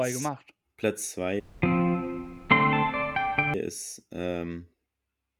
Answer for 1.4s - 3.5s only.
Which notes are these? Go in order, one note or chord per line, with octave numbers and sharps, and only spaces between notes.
F3 C4
D3 A3 C4 C6
A5
D5
G5
D3 G5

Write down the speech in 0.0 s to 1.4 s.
zwei gemacht. Platz 2